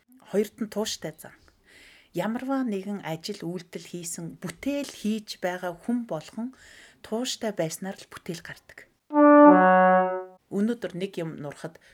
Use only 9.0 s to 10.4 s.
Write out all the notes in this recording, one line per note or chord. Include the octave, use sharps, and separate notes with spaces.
D4
F#3